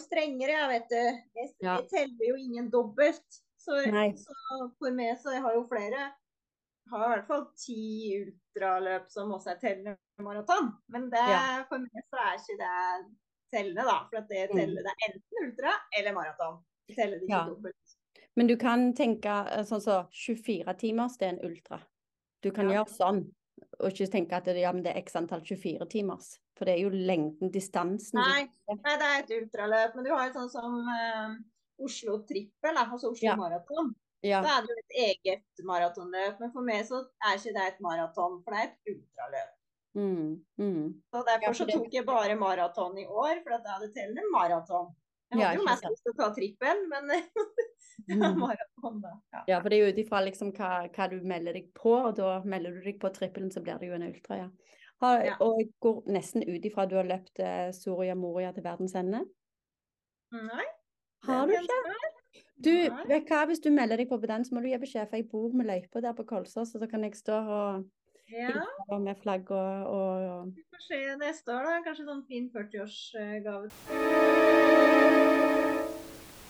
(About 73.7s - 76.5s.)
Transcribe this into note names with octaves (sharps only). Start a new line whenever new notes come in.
C#4 D#4 E4 A4 D5 D#5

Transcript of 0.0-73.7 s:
strengere, jeg vet det. Jeg, Ja. jeg teller jo ingen dobbelt. Så, så for meg så jeg har jo flere har i hvert fall ti ultraløp som også er tellende maraton. Men det, Ja. for meg så er ikke det tellende, da. For det Mm. teller det er enten ultra eller maraton. Det teller ikke Ja. dobbelt. Men du kan tenke eh, sånn som 24 timers, det er en ultra. Du kan Ja. gjøre sånn, og ikke tenke at det, ja, men det er x antall 24 timers. For det er jo lengden, distansen. Nei, nei, det er et ultraløp. Men du har jo sånn som uh, Oslo trippel, altså Oslo Ja. maraton. Ja. Da er det jo et eget maratonløp. Men for meg så er ikke det et maraton, for det er et ultraløp. Mm, mm. Så derfor Ja, så tok jeg bare maraton i år, for da det teller maraton. Jeg Ja, hadde jo mest lyst til å ta trippelen men maraton, da. Ja. Ja, for det er jo ut ifra liksom hva, hva du melder deg på, og da melder du deg på trippelen, så blir det jo en ultra, ja. Har, Ja. Og jeg går nesten ut ifra du har løpt eh, Soria Moria til verdens ende. Nei. Har du ikke? Du, Nei. vet hva, hvis du melder deg på på den, så må du gi beskjed, for jeg bor med løypa der på Kolsås, så da kan jeg stå og Ja, med flagg og, og vi får se neste år, da. Kanskje sånn fin 40-årsgave